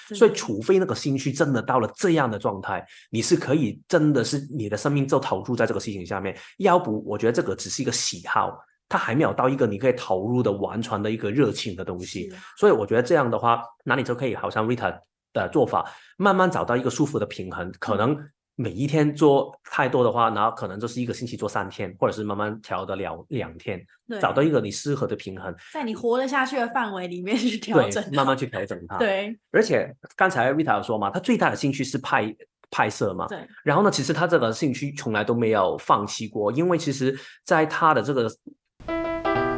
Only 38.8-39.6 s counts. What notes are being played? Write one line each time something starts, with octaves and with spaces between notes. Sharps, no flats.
E4
E4
E4 G4
B2 E4 G4